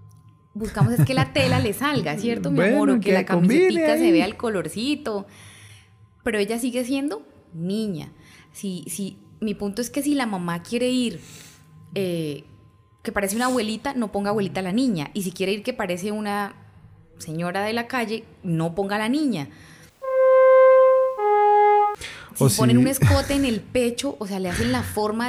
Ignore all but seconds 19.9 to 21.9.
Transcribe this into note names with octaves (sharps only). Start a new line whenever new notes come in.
C5
G#4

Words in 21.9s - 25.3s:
Si O ponen si- un escote en el pecho, o sea, le hacen la forma